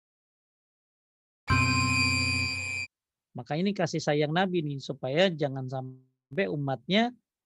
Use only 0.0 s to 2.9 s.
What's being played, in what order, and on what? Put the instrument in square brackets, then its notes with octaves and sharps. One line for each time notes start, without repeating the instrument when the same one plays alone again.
[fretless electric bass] F#2 B2 C4 [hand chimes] C6 E6 G6 [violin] D7 D#7